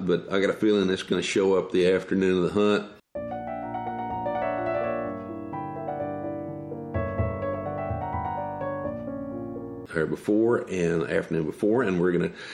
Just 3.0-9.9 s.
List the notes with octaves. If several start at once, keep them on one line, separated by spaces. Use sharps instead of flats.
A#1 D5
D5 F#5
D4
E5 G5
A#2 F#5 A#5
F#5 A#5
A#3 F#5 A#5
F#5 A#5
A#1 F#5 A#5
D5
D4 F#5
C#5 E5
A#2 F#5
E5
D5
A#3 C#5 E5
G2
E4
D3 G5 B5
A#3 E5 G5
D5 F#5
G2 D5
E4 D5
D3
A#3
G1 C#5 E5
G1 C#5 E5
G2 C#5
C#5 E5
D3 D5 F#5
E5 G5
G1 E5 G5
F#5 A#5
G1 G5 B5
F#5 A#5
G2 D5
D3 C#5
A#1 D5
C#4
A#2
A#3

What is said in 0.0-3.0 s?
But I got a feeling it's going to show up the afternoon of the hunt